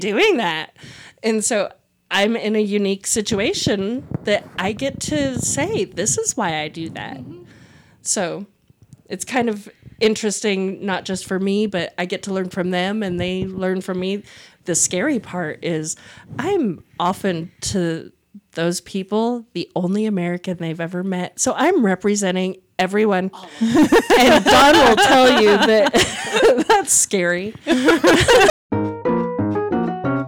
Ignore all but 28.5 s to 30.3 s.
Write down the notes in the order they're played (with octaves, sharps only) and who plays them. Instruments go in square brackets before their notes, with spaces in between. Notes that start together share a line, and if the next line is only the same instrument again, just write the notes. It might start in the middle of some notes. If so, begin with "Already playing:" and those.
[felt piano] G#2 [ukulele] A#4
[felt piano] F3 A#3 [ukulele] B4
[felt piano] G#2
[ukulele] G#4
[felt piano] F3 A#3 [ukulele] F#4
[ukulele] F#4
[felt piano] C3 [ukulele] C#4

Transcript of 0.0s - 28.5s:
doing that? And so I'm in a unique situation that I get to say, this is why I do that. Mm-hmm. So it's kind of interesting, not just for me, but I get to learn from them and they learn from me. The scary part is I'm often to those people the only American they've ever met. So I'm representing everyone. and Don will tell you that that's scary